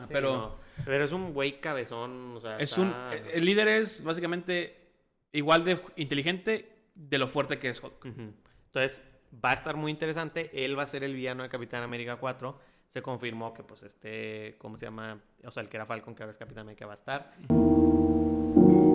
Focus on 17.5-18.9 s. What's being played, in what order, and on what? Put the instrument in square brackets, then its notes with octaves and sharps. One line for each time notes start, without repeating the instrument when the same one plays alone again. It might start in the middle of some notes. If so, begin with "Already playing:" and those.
Already playing: [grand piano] E2 D#3 A#3 E4
D#3 F#3 A#3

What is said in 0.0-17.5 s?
Sí, pero no. Pero es un güey cabezón, o sea, es está- un. El líder es básicamente igual de inteligente de lo fuerte que es Hulk. Entonces, va a estar muy interesante. Él va a ser el villano de Capitán América 4. Se confirmó que, pues, este, ¿cómo se llama? O sea, el que era Falcon, que ahora es Capitán América, va a estar.